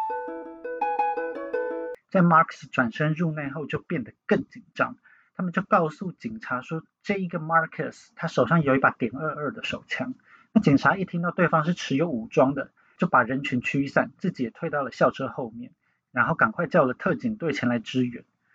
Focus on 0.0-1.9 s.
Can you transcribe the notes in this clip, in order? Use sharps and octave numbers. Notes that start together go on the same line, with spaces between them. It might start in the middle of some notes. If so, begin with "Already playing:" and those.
Already playing: A5
B4
E4
E4
B4
B4 G#5
B4 G#5
E4 B4
E4 C#5
A4 B4
E4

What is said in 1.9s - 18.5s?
在 Marcus 转身入内后就变得更紧张。他们就告诉警察说，这一个 Marcus 他手上有一把点二二的手枪。那警察一听到对方是持有武装的，就把人群驱散，自己也退到了校车后面，然后赶快叫了特警队前来支援。